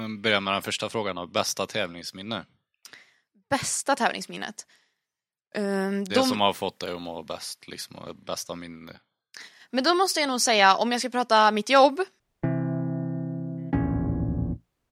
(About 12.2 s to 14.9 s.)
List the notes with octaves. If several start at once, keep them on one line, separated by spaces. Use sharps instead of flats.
C3 E3
D1 A#1 E2 C#4